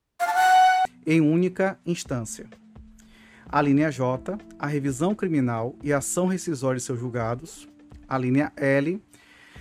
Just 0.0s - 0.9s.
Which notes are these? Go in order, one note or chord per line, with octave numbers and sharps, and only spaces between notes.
F5
A5
F#5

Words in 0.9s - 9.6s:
em única instância. A linha J, a revisão criminal e a ação rescisória de seus julgados. A linha L,